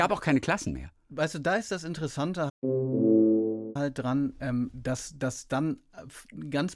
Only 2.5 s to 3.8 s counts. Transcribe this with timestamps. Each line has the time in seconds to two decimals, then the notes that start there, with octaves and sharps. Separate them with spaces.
2.63 C3
2.93 A2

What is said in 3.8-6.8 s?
halt dran, ähm, dass, dass dann äh, ganz